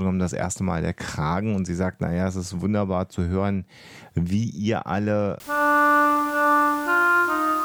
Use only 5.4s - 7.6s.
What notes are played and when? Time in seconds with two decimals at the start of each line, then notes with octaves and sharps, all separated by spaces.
5.49 D4
6.32 D4
6.87 F4
7.28 D#4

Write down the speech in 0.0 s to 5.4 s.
genommen das erste Mal der Kragen und sie sagt, naja, es ist wunderbar zu hören, wie ihr alle